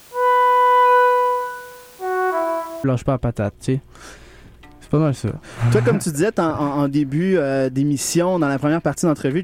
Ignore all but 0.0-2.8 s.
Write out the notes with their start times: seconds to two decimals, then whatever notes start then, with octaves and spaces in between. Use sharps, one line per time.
0.14 B4
2.01 F#4
2.32 E4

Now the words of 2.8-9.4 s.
lâche pas la patate, tu sais. C'est pas mal ça. Toi, comme tu disais en, en- en début euh, d'émission, dans la première partie d'entrevue,